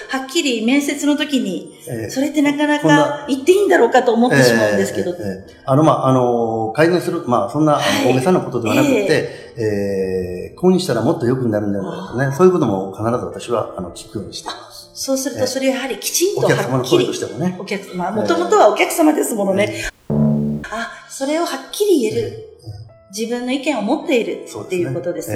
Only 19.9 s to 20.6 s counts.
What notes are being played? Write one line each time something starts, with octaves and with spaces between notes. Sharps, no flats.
D2